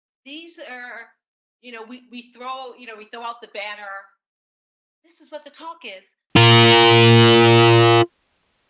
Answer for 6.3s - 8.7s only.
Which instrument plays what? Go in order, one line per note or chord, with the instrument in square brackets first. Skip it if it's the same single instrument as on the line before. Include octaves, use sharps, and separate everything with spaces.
[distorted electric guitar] F4 A#4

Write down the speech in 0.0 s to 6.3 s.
these are you know we we throw you know we throw out the banner. This is what the talk is,